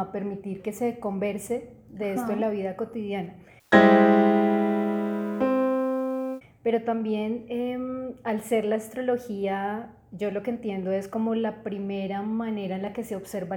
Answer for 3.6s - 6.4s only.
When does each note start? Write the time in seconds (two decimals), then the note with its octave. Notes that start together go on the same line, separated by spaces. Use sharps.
3.72 G3 G#3 E4 C5 G#6 A#6
5.40 C4